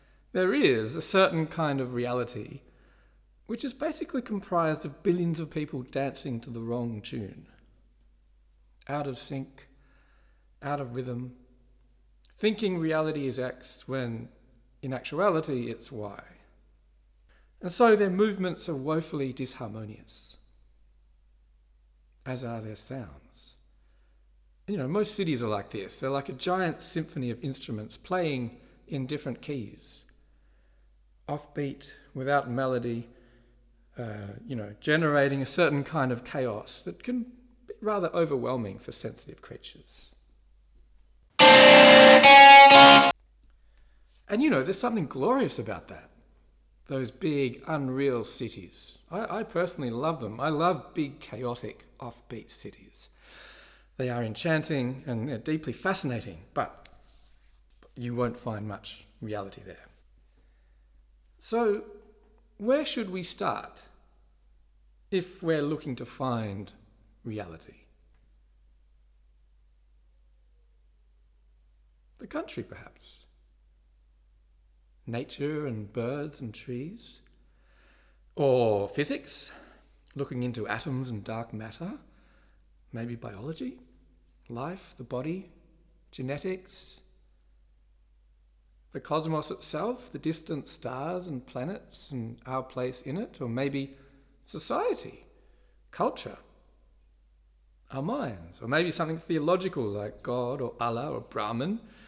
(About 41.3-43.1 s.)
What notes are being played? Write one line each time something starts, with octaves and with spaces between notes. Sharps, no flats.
C4 D4
C#4
C#4 F4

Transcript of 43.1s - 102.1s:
And you know, there's something glorious about that. Those big, unreal cities. I, I personally love them. I love big, chaotic, offbeat cities. They are enchanting and they're deeply fascinating, but you won't find much reality there. So, where should we start if we're looking to find reality? The country, perhaps. Nature and birds and trees. Or physics, looking into atoms and dark matter. Maybe biology, life, the body, genetics, the cosmos itself, the distant stars and planets and our place in it, or maybe society, culture, our minds, or maybe something theological like God or Allah or Brahman,